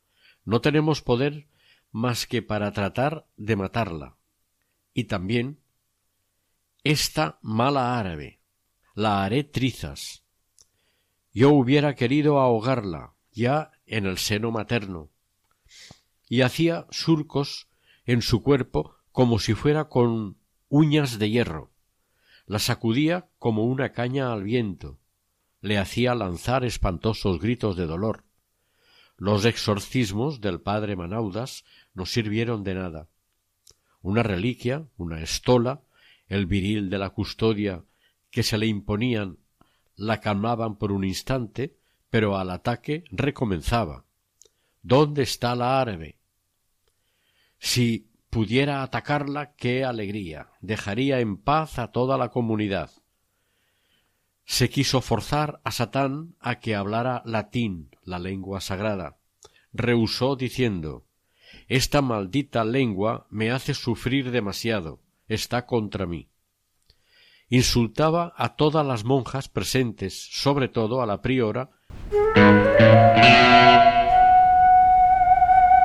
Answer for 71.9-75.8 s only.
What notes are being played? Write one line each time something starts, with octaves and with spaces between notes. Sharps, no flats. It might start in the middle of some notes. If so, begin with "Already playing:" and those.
G#4
A4
G#2 B4
C#5
D5
A2 C#5
F5
A2
B2
F#5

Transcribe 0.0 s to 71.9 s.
No tenemos poder más que para tratar de matarla. Y también esta mala árabe, la haré trizas. Yo hubiera querido ahogarla ya en el seno materno, y hacía surcos en su cuerpo como si fuera con uñas de hierro. La sacudía como una caña al viento, le hacía lanzar espantosos gritos de dolor. Los exorcismos del padre Manaudas no sirvieron de nada. Una reliquia, una estola, el viril de la custodia que se le imponían la calmaban por un instante, pero al ataque recomenzaba. ¿Dónde está la árabe? Si pudiera atacarla, qué alegría. Dejaría en paz a toda la comunidad. Se quiso forzar a Satán a que hablara latín, la lengua sagrada. Rehusó diciendo Esta maldita lengua me hace sufrir demasiado, está contra mí. Insultaba a todas las monjas presentes, sobre todo a la priora